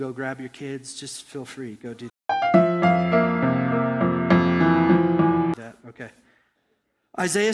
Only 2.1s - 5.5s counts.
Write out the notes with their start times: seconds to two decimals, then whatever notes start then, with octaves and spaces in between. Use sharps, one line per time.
2.29 G5
2.42 F5
2.54 F3 E5
2.82 F2 F5
3.12 A#3 E5
3.42 C3
3.72 A#3
4.01 F2
4.30 F2
4.60 E3
4.89 F3
5.19 E2